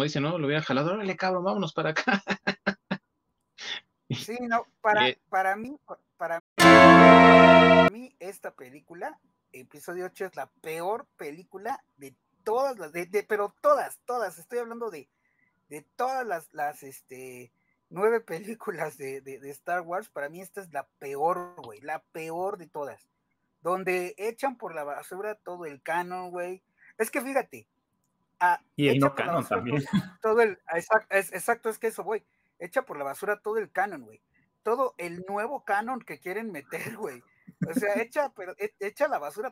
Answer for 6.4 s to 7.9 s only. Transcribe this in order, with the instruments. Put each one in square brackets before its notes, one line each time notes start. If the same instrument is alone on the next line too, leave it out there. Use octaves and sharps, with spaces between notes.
[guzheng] F2 F4 [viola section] E4 C#5
[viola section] A#4 E5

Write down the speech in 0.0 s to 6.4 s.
dice, ¿no? Lo hubiera jalado, órale cabrón, vámonos para acá. Sí, no, para, para mí, para